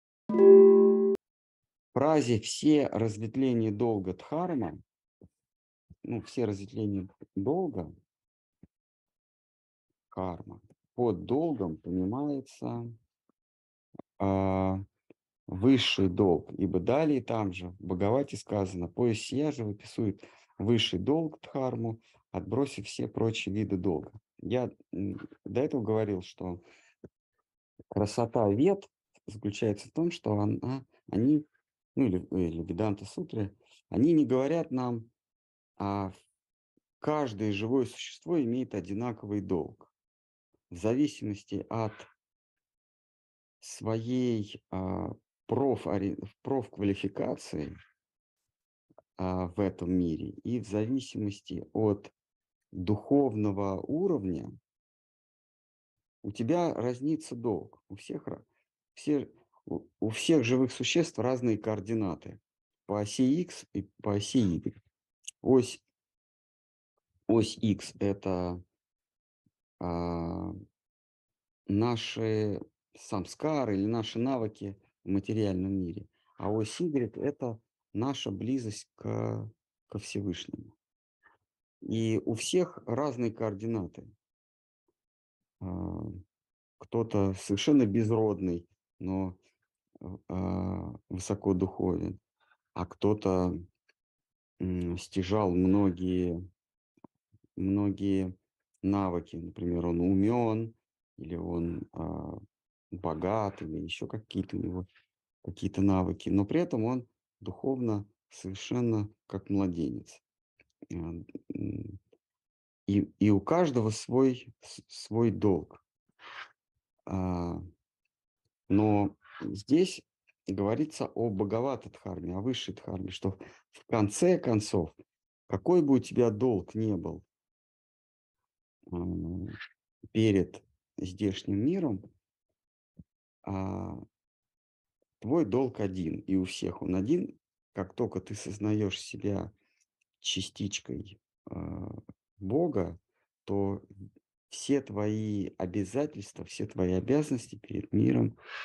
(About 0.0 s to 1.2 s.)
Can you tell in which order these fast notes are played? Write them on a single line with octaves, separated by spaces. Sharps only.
A3 F4 G4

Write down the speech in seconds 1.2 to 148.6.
фразе все разветвления долга Дхарма, ну, все разветвления долга, карма, под долгом понимается э, высший долг, ибо далее там же в Бхагавате сказано, пояс сия же выписывает высший долг Дхарму, отбросив все прочие виды долга. Я до этого говорил, что красота вет заключается в том, что она, они ну или, или Веданта Сутры, они не говорят нам, а каждое живое существо имеет одинаковый долг в зависимости от своей а, проф, профквалификации а, в этом мире и в зависимости от духовного уровня у тебя разнится долг. У всех, все, у всех живых существ разные координаты по оси X и по оси Y. Ось, ось X– это а, наши самскары или наши навыки в материальном мире, а ось Y– это наша близость к, ко Всевышнему. И у всех разные координаты. А, кто-то совершенно безродный, но а, высоко духовен, а кто-то стяжал многие, многие навыки. Например, он умен, или он а, богат, или еще какие-то у него какие-то навыки. Но при этом он духовно совершенно как младенец. И, и у каждого свой, свой долг. А, но здесь говорится о Бхагавата Дхарме, о высшей Дхарме, что в конце концов, какой бы у тебя долг не был перед здешним миром, а, твой долг один, и у всех он один. Как только ты сознаешь себя частичкой а, Бога, то все твои обязательства, все твои обязанности перед миром